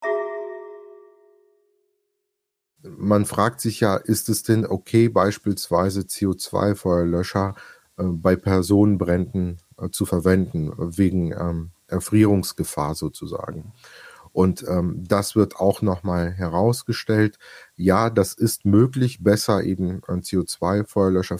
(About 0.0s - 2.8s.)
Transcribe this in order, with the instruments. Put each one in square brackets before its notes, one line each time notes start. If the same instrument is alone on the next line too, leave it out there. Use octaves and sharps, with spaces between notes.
[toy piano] F4 F#4 G#4 E5 A#5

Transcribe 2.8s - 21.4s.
man fragt sich ja, ist es denn okay, beispielsweise CO2-Feuerlöscher äh, bei Personenbränden äh, zu verwenden, wegen ähm, Erfrierungsgefahr sozusagen. Und ähm, das wird auch nochmal herausgestellt. Ja, das ist möglich, besser eben ein CO2-Feuerlöscher